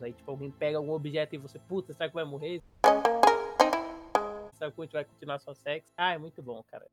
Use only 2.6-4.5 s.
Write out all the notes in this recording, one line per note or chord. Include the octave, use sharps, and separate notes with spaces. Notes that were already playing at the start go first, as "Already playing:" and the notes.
G#3 C#4 D#5
A#3
G#4 A#4
C4 D#4
E4
G#3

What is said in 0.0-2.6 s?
Aí, tipo, alguém pega algum objeto e você, puta, será que vai morrer?